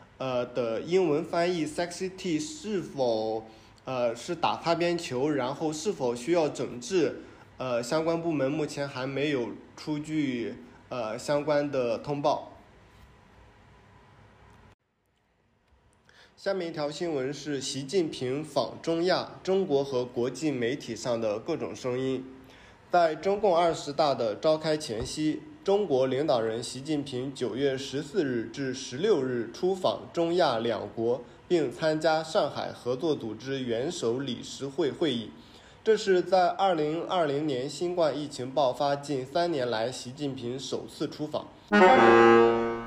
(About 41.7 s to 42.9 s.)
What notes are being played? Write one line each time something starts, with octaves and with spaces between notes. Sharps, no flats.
G#3
F#3
C4
A#2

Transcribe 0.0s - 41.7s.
呃的英文翻译 “sexy tea” 是否？呃，是打擦边球，然后是否需要整治？呃，相关部门目前还没有出具呃相关的通报。下面一条新闻是习近平访中亚，中国和国际媒体上的各种声音。在中共二十大的召开前夕，中国领导人习近平九月十四日至十六日出访中亚两国。并参加上海合作组织元首理事会会议，这是在二零二零年新冠疫情爆发近三年来，习近平首次出访。